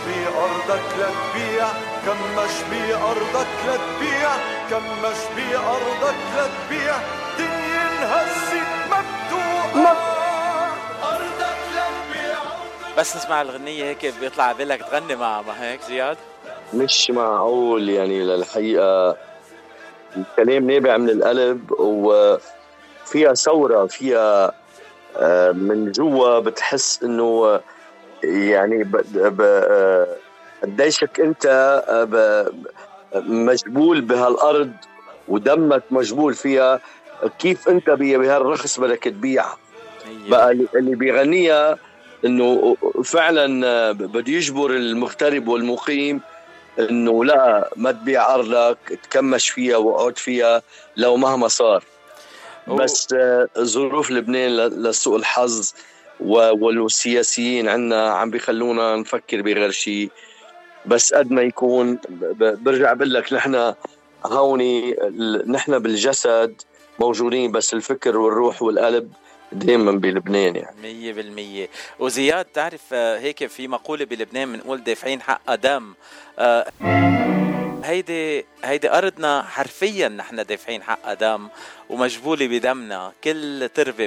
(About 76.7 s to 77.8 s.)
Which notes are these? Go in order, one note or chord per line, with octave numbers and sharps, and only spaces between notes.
G#2 F3 C#4 A4 E5 F5
D#3 F#3 B3 D4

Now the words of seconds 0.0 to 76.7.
بأرضك لتبيع كمش بأرضك لتبيع كمش بأرضك لتبيع. دنيا انهزت مبتوقة أرضك لتبيع. بس نسمع الغنية هيك بيطلع بالك تغني معها ما هيك زياد؟ مش معقول يعني للحقيقة. الكلام نابع من القلب وفيها ثورة فيها آه، من جوا بتحس إنه يعني ب- ب- آه، قديشك انت آه، ب- مجبول بهالأرض ودمك مجبول فيها كيف انت بهالرخص بدك تبيعها؟ هي بقى اللي بيغنيها إنه فعلا آه، بده يجبر المغترب والمقيم إنه لا ما تبيع أرضك تكمش فيها واقعد فيها لو مهما صار. هو- بس ظروف لبنان لسوء الحظ. والسياسيين عنا عم بيخلونا نفكر بغير شيء بس قد ما يكون برجع بقول لك نحن هوني نحن بالجسد موجودين بس الفكر والروح والقلب دائما بلبنان يعني. مية بالمية. وزياد تعرف آه، هيك في مقولة بلبنان بنقول دافعين حقها دم آه،